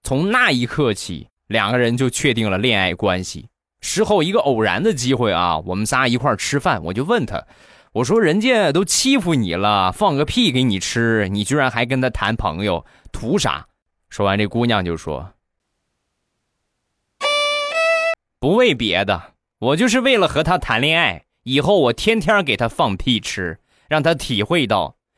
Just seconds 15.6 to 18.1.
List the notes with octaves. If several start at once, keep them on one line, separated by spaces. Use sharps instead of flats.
D5
E5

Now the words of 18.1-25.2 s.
：“不为别的，我就是为了和他谈恋爱。以后我天天给他放屁吃，让他体会到